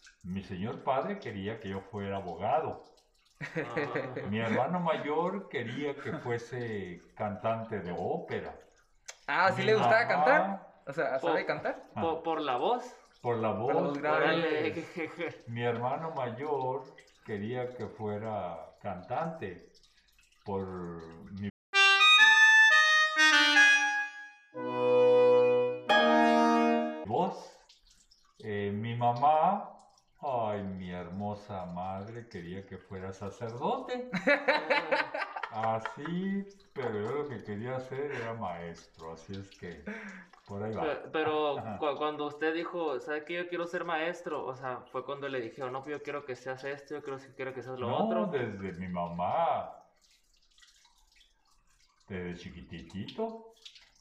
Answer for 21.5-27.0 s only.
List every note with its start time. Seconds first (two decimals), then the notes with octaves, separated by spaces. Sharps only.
21.74 G4
22.00 D#6
22.19 A5
22.71 D#5
23.17 D#4
23.32 D4
23.56 G#5
24.55 B2 D#4 B4
25.89 A#3 D#4 D#5 G#5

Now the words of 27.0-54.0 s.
voz. Eh, mi mamá, ay, mi hermosa madre, quería que fuera sacerdote. Así, pero yo lo que quería hacer era maestro, así es que por ahí va. Pero, pero Ajá. cu- cuando usted dijo, ¿sabe qué? Yo quiero ser maestro. O sea, fue cuando le dijeron, no, pues yo quiero que seas esto, yo quiero, quiero que seas lo No, otro. desde mi mamá, desde chiquitito,